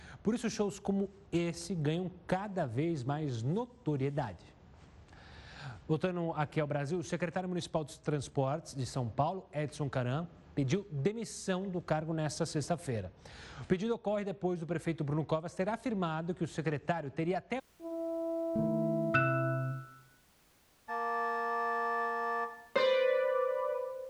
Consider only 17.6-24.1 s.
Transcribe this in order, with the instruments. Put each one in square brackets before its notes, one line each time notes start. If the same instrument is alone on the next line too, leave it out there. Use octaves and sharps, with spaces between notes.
[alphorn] E4
[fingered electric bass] D#3 A3
[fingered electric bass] C3 [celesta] E6 F#6 E7
[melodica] A#3 A5
[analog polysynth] B4 D5 [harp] C5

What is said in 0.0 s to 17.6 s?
Por isso, shows como esse ganham cada vez mais notoriedade. Voltando aqui ao Brasil, o secretário municipal dos Transportes de São Paulo, Edson Caram, pediu demissão do cargo nesta sexta-feira. O pedido ocorre depois do prefeito Bruno Covas ter afirmado que o secretário teria até